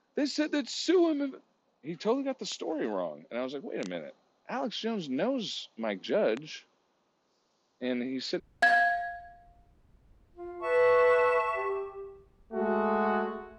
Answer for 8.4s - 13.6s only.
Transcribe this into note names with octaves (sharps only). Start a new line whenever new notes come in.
F5 G#6
F4
B4 E5 A5 C#6
G4
G#3 A3 F#4